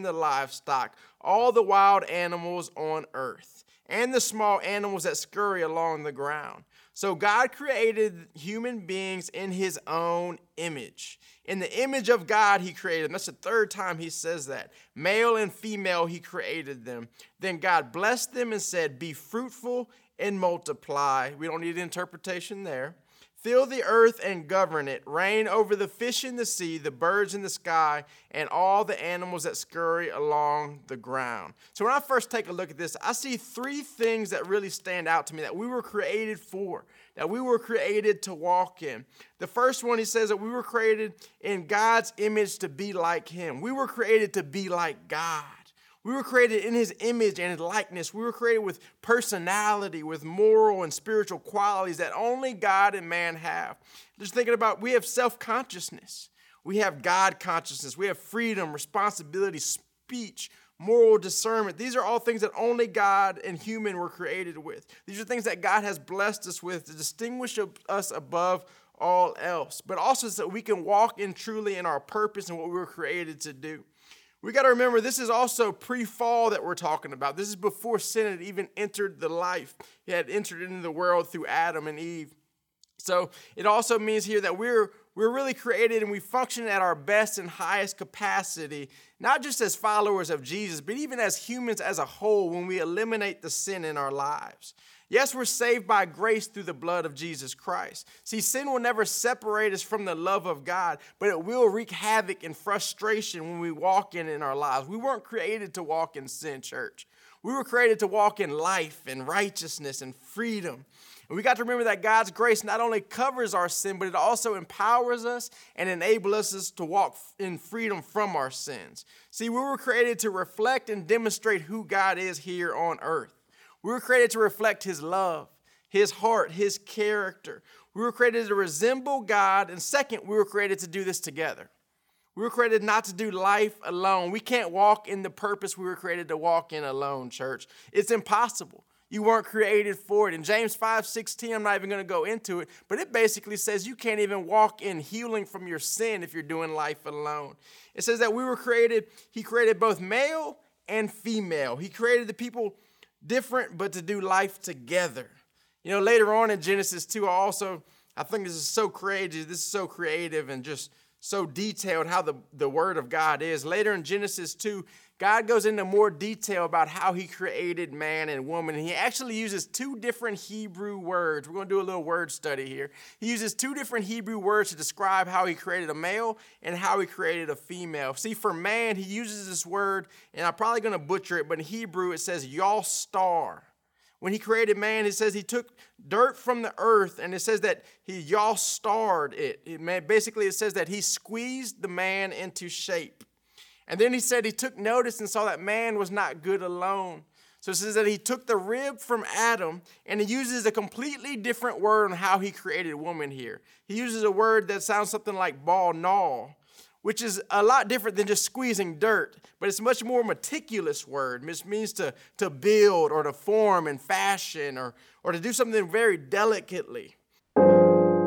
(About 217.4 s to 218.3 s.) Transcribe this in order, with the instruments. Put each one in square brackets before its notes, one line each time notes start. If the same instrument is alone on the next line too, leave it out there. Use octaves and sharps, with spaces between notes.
[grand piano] G2 F3 G#4 C5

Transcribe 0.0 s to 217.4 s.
the livestock, all the wild animals on earth, and the small animals that scurry along the ground. So God created human beings in his own image. In the image of God, he created them. That's the third time he says that. Male and female, he created them. Then God blessed them and said, Be fruitful and multiply. We don't need interpretation there. Fill the earth and govern it. Reign over the fish in the sea, the birds in the sky, and all the animals that scurry along the ground. So, when I first take a look at this, I see three things that really stand out to me that we were created for, that we were created to walk in. The first one, he says that we were created in God's image to be like Him. We were created to be like God. We were created in his image and his likeness. We were created with personality, with moral and spiritual qualities that only God and man have. Just thinking about, we have self consciousness, we have God consciousness, we have freedom, responsibility, speech, moral discernment. These are all things that only God and human were created with. These are things that God has blessed us with to distinguish us above all else, but also so we can walk in truly in our purpose and what we were created to do. We got to remember this is also pre fall that we're talking about. This is before sin had even entered the life, it had entered into the world through Adam and Eve. So it also means here that we're we're really created and we function at our best and highest capacity, not just as followers of Jesus, but even as humans as a whole when we eliminate the sin in our lives. Yes, we're saved by grace through the blood of Jesus Christ. See, sin will never separate us from the love of God, but it will wreak havoc and frustration when we walk in in our lives. We weren't created to walk in sin, church. We were created to walk in life and righteousness and freedom. And we got to remember that God's grace not only covers our sin, but it also empowers us and enables us to walk in freedom from our sins. See, we were created to reflect and demonstrate who God is here on earth. We were created to reflect His love, His heart, His character. We were created to resemble God. And second, we were created to do this together. We were created not to do life alone. We can't walk in the purpose we were created to walk in alone, church. It's impossible. You weren't created for it. In James 5 16, I'm not even going to go into it, but it basically says you can't even walk in healing from your sin if you're doing life alone. It says that we were created, He created both male and female. He created the people different, but to do life together. You know, later on in Genesis 2, I also, I think this is so creative, this is so creative and just so detailed how the, the Word of God is. Later in Genesis 2, God goes into more detail about how He created man and woman. He actually uses two different Hebrew words. We're going to do a little word study here. He uses two different Hebrew words to describe how He created a male and how He created a female. See, for man, He uses this word, and I'm probably going to butcher it, but in Hebrew it says y'all star. When he created man, it says he took dirt from the earth, and it says that he y'all starred it. it basically, it says that he squeezed the man into shape. And then he said he took notice and saw that man was not good alone. So it says that he took the rib from Adam and he uses a completely different word on how he created woman here. He uses a word that sounds something like ball gnaw, which is a lot different than just squeezing dirt, but it's much more meticulous word, which means to, to build or to form and fashion or, or to do something very delicately.